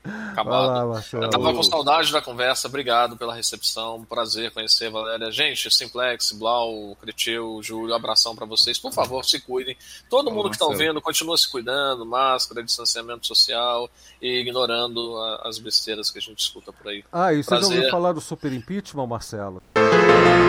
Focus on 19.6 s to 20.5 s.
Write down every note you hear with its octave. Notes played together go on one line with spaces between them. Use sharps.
A2 A4 C5
F3 G#4 B4
B1 F4 A4
F4